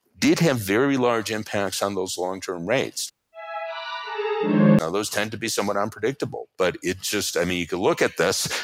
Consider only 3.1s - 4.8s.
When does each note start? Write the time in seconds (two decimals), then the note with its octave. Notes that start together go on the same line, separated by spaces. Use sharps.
3.31 E5 G#5
3.63 A#5 B5 D6 F#6 A#6 B6
3.99 G#4 A4 A5 A#5
4.40 D#3 F3 G#3 D4 C5 C#5